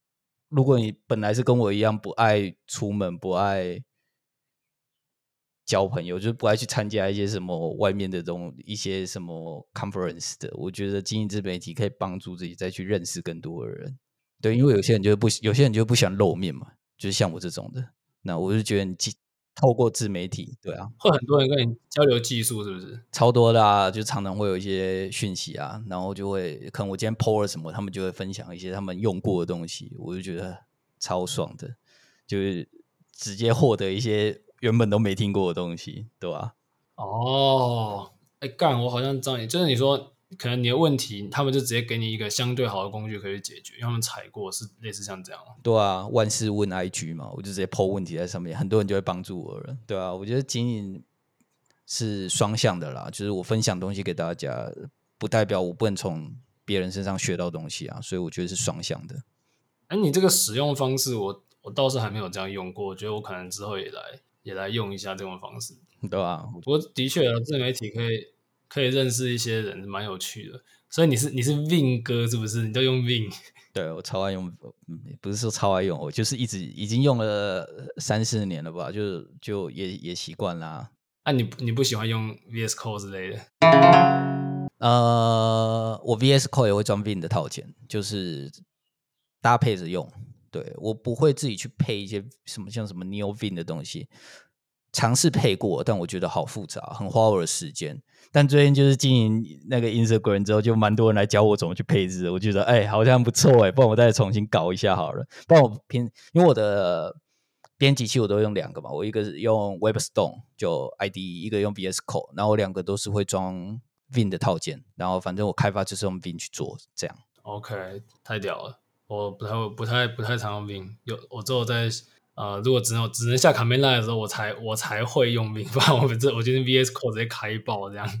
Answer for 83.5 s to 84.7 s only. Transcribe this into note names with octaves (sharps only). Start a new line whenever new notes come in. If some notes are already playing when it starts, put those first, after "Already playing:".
E3
C#3
F3
F#3